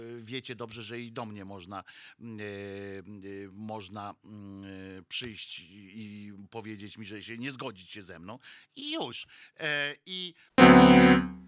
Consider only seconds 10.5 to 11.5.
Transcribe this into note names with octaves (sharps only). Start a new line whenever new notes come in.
D2 F#3 B3 C4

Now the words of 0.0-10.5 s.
y, wiecie dobrze, że i do mnie można, y, można y, przyjść i powiedzieć mi, że się nie zgodzić się ze mną i już. E, I,